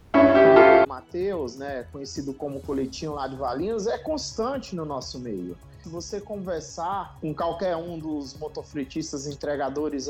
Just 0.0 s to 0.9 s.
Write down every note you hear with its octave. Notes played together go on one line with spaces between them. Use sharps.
G2 C#4 E4
E4 G4
E3
F4 A4